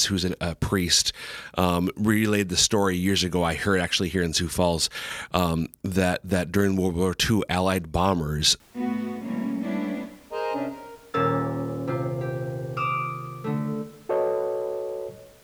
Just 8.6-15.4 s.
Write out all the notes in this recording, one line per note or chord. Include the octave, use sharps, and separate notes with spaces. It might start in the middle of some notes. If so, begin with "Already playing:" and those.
G#2 A3 B3 F#4
B2 E3 G3 A3 A#3 C#4
G3 A3 B3 C#4 D4 E4
G#4 A#4 C5 D#5 G#5 A#5
C3 C#4 D4
A#4
D#1 A#2 A#3 C#4 E6 A6
C3 F4
G4
D6 D#6 F6 D7 E7
D3 A3
F#4 A4 B4 C#5 D#5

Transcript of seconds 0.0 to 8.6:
who's an, a priest, um, relayed the story years ago. I heard actually here in Sioux Falls um, that that during World War II, Allied bombers